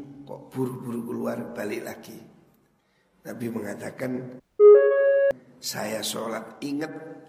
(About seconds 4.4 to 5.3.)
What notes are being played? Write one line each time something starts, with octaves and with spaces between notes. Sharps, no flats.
G#4
C#5
C#5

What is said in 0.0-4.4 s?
Kok buru-buru keluar balik lagi? Nabi mengatakan,